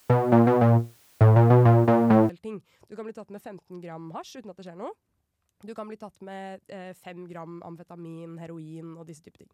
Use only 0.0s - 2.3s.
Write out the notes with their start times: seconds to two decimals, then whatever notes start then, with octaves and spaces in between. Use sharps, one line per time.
0.10 B2
0.32 A#2
0.47 B2
0.61 A#2
1.21 A2
1.36 A#2
1.50 B2
1.65 A#2
1.88 A#2
2.10 A2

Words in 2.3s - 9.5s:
del ting. Du kan bli tatt med 15 gram hasj uten at det skjer noe. Du kan bli tatt med eh, 5 gram amfetamin, heroin og disse typer ting.